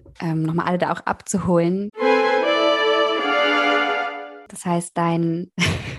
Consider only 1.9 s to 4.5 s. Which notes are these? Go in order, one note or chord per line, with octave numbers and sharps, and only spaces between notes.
C4 A4 B4 C5 G#5 C6
E4 A4 D5
D4 G#4 B4 D5 F5 F#5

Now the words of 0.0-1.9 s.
ähm, noch alle da auch abzuholen.